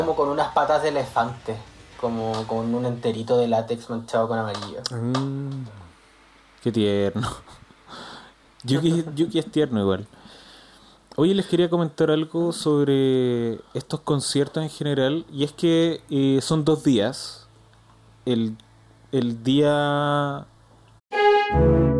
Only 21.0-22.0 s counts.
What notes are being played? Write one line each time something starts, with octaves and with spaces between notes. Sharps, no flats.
G#4
D2 C#3 E3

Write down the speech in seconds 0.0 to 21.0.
como con unas patas de elefante, como con un enterito de látex manchado con amarillo. Mm, Qué tierno. Yuki, Yuki es tierno igual. Oye, les quería comentar algo sobre estos conciertos en general. Y es que eh, son dos días. El, el día